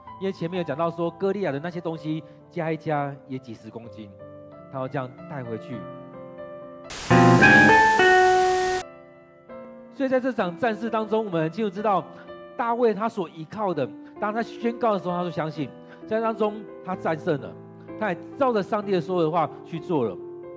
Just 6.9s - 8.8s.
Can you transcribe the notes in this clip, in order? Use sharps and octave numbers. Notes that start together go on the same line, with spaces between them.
B2 F3 C4
D2 G#2 G5 G#5
A4
F#4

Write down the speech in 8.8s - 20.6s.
所以在这场战事当中，我们很清楚知道，大卫他所依靠的，当他宣告的时候，他就相信，在当中他战胜了，他也照着上帝的说的话去做了，